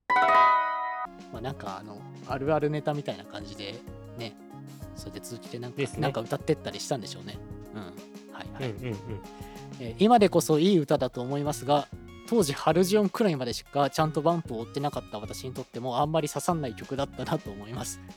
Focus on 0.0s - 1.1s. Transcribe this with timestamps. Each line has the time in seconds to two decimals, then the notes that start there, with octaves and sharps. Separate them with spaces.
0.10 B5
0.16 F#5
0.22 E5
0.28 D#5
0.34 B5